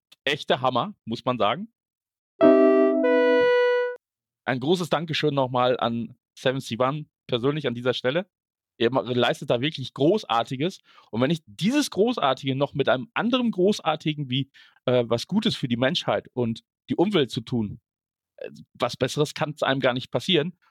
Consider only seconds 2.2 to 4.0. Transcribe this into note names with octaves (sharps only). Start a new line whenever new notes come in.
C4 D#4 G4 E5
B4